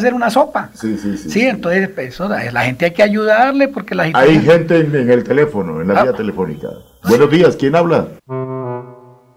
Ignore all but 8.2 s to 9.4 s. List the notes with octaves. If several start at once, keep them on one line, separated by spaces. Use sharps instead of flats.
C3
C3
B2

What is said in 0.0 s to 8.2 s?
hacer una sopa. Sí, sí, sí. Sí, entonces pues, la gente hay que ayudarle porque la gente... Hay gente en, el teléfono, en la ah. vía telefónica. Buenos días, ¿quién habla?